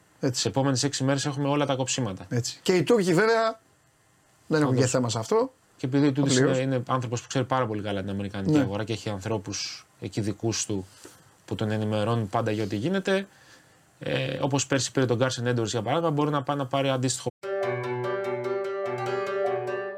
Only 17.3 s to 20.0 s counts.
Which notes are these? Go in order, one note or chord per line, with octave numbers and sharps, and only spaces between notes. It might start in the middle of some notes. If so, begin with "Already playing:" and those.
G3
B2
B2
G3
B2
G3
G3
B2
G4
G3 G#4
G3
B2
G3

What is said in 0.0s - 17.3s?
Έτσι. Τις επόμενες 6 μέρες έχουμε όλα τα κοψίματα. Έτσι. Και οι Τούρκοι βέβαια δεν έχουν να δώσουν. θέμα σε αυτό. Και επειδή ο Ιτούδης Πλήρως. είναι, είναι άνθρωπος που ξέρει πάρα πολύ καλά την Αμερικανική Ναι. αγορά και έχει ανθρώπους εκεί δικούς του που τον ενημερώνουν πάντα για ό,τι γίνεται. Ε, Όπως πέρσι πήρε τον Κάρσεν Έντουαρντς για παράδειγμα, μπορεί να πάει να πάρει αντίστοιχο